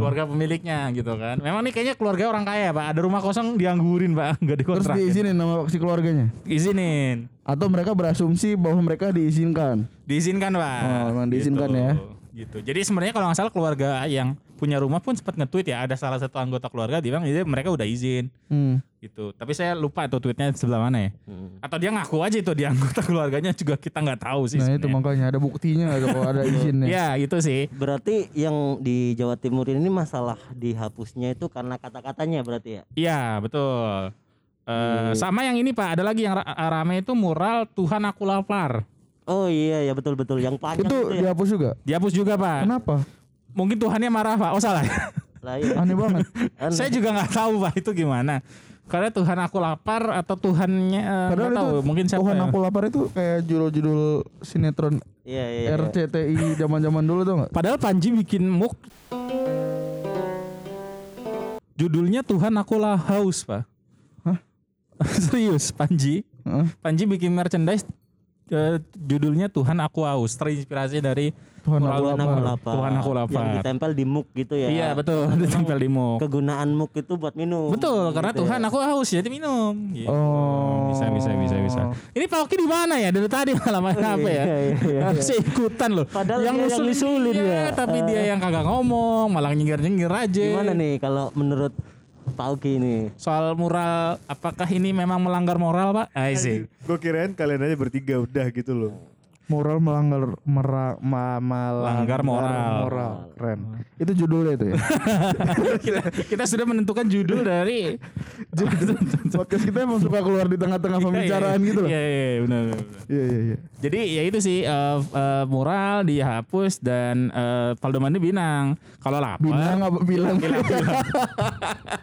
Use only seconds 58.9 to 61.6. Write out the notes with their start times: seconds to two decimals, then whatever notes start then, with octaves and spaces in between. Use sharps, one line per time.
59.11 B3
59.29 C4
59.46 D#3
60.04 G3
60.15 F#3
60.65 G3
61.17 B3
61.25 A3
61.33 G3
61.40 A3